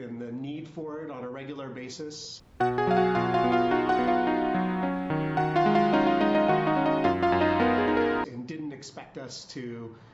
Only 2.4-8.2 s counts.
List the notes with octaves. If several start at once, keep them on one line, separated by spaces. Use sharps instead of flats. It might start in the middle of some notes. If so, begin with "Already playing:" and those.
B2 F#4 F#5
G#4 G#5
F#3 F5
F#4 F#5
B2 F4 F5
F4 F5
B3
F4 F5
D#4 F#4 F#5
F#4 F#5
B3
F4 F5
D#4
F#3
C#4
D#3
D#3 F#4 F#5
F4 F5
G#3
F4 F5
C#4 D#4 D#5
F4 F5
G#3 D#4 D#5
D#4 D#5
D#3 F#4 F#5
D#4 D#5
C#4
D#4 D#5
F#2 F4 F5
F4 F5
F#2
D#4 D#5
B3 A#4
G#4
D#4
A#4